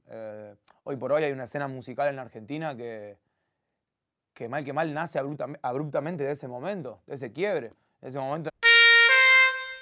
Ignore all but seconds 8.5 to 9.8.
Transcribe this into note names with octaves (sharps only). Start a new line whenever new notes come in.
A#4
C5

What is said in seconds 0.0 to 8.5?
Eh, hoy por hoy hay una escena musical en Argentina que, que mal que mal nace abruptamente de ese momento, de ese quiebre, de ese momento